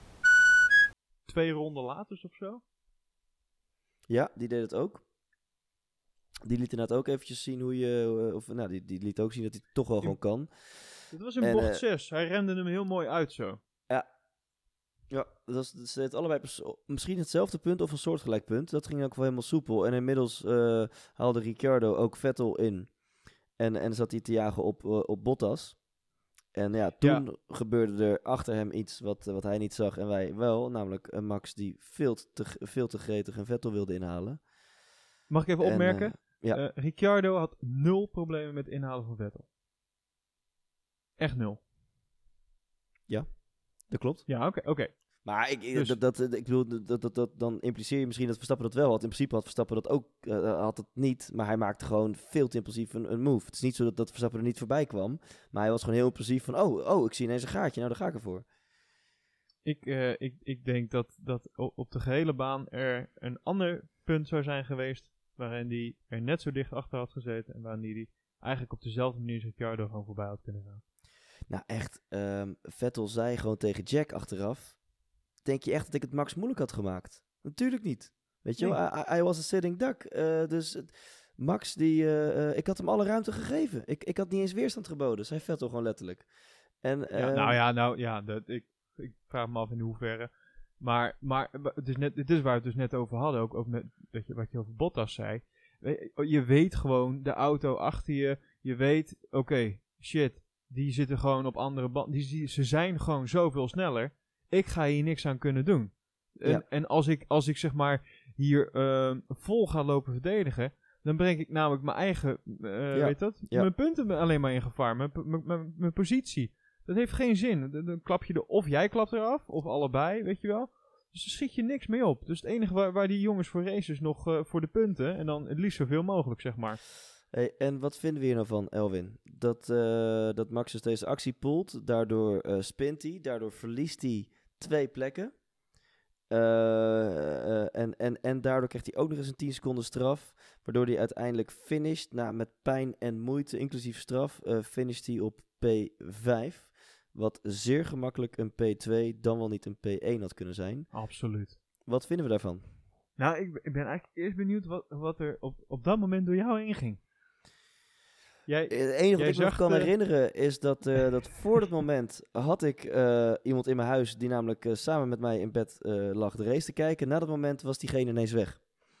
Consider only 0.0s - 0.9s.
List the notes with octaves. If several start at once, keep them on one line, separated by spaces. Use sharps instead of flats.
F#6
G#6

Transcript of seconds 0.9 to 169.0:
twee ronden later of zo? Ja, die deed het ook. Die liet inderdaad ook eventjes zien hoe je, of nou, die, die liet ook zien dat hij toch wel gewoon kan. Het was in bocht 6, hij remde hem heel mooi uit zo. Ja, ja, dat is het allebei misschien hetzelfde punt of een soortgelijk punt. Dat ging ook wel helemaal soepel. En inmiddels uh, haalde Ricciardo ook Vettel in. En, en zat hij te jagen op, uh, op Bottas. En ja, toen ja. gebeurde er achter hem iets wat, wat hij niet zag en wij wel. Namelijk een Max die veel te, veel te gretig een Vettel wilde inhalen. Mag ik even en, opmerken? Uh, ja. Ricciardo had nul problemen met inhalen van Vettel. Echt nul. Ja, dat klopt. Ja, oké. Okay, okay. Maar ik, dus. dat, dat, ik bedoel, dat, dat, dat, dan impliceer je misschien dat Verstappen dat wel had. In principe had Verstappen dat ook uh, had het niet. Maar hij maakte gewoon veel te impulsief een, een, move. Het is niet zo dat, dat Verstappen er niet voorbij kwam. Maar hij was gewoon heel impulsief van... Oh, oh ik zie ineens een gaatje. Nou, daar ga ik ervoor. Ik, uh, ik, ik denk dat, dat op de gehele baan er een ander punt zou zijn geweest... waarin hij er net zo dicht achter had gezeten... en waarin hij eigenlijk op dezelfde manier Ricciardo gewoon voorbij had kunnen gaan. Nou, echt. Um, Vettel zei gewoon tegen Jack achteraf denk je echt dat ik het Max moeilijk had gemaakt? Natuurlijk niet. Weet je nee. wel, was een sitting duck. Uh, dus Max, die, uh, ik had hem alle ruimte gegeven. Ik, ik had niet eens weerstand geboden. Zij vet toch gewoon letterlijk. En, ja, uh, nou ja, nou ja, dat, ik, ik vraag me af in hoeverre. Maar, maar het is, net, het is waar we het dus net over hadden, ook, ook met dat je, wat je over Bottas zei. Je weet gewoon, de auto achter je, je weet, oké, okay, shit, die zitten gewoon op andere banden. Die, ze zijn gewoon zoveel sneller ik ga hier niks aan kunnen doen. En, ja. en als, ik, als ik zeg maar hier uh, vol ga lopen verdedigen, dan breng ik namelijk mijn eigen, uh, ja. weet dat, ja. mijn punten alleen maar in gevaar, mijn, mijn, mijn, mijn positie. Dat heeft geen zin. Dan, dan, klap je er, of jij klapt eraf, of allebei, weet je wel. Dus daar schiet je niks mee op. Dus het enige waar, waar die jongens voor racen is nog uh, voor de punten. En dan het liefst zoveel mogelijk, zeg maar. Hey, en wat vinden we hier nou van, Elwin? Dat, uh, dat Max dus deze actie poelt, daardoor uh, spint hij, daardoor verliest hij twee plekken. Uh, uh, en, en, en daardoor krijgt hij ook nog eens een 10 seconden straf. Waardoor hij uiteindelijk finisht. Nou, met pijn en moeite, inclusief straf, uh, finisht hij op P5. Wat zeer gemakkelijk een P2, dan wel niet een P1 had kunnen zijn. Absoluut. Wat vinden we daarvan? Nou, ik, ik ben eigenlijk eerst benieuwd wat, wat er op, op dat moment door jou inging. Jij, het enige wat ik me kan herinneren is dat, uh, dat voor dat moment had ik uh, iemand in mijn huis die namelijk uh, samen met mij in bed lag de race te kijken. Na dat moment was diegene ineens weg.